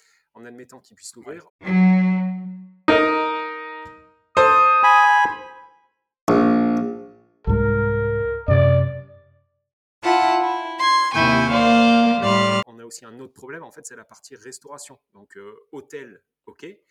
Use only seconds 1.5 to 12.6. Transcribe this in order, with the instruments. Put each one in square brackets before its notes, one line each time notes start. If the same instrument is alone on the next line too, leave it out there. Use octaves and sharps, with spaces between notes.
[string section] F#3
[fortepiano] D#4 A#4 D#5
[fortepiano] A4 [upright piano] C5 [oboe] D#6
[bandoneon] G#5 B5
[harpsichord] A#1
[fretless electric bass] C2 G#2 G#3 [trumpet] A#4
[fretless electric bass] F#2 C3 [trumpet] D5
[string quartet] E4 F4 F#5 A5
E4
C6 G#6
D#2 C3 E4 G5 G#5 C#6
A#3 C5 D5 F5
A2 G3 D5 C6 F6